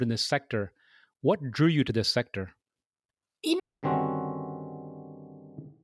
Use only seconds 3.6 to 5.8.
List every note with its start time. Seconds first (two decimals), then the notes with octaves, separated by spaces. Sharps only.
3.83 G2 D3 D#3 C4 C#4 F#4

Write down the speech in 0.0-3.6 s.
in this sector. What drew you to this sector? In